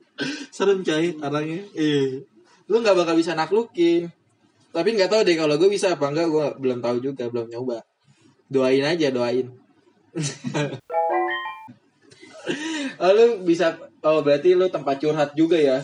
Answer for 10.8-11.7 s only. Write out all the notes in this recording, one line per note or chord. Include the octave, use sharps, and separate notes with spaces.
B4 E5 G#5
F4 D5 F#5 A5 C6 B6
C6 A6 A#6 C7 G7
A5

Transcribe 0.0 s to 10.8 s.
Serem coy orangnya eh lo nggak bakal bisa naklukin. Tapi nggak tahu deh kalau gue bisa apa enggak gue belum tahu juga belum nyoba. Doain aja doain.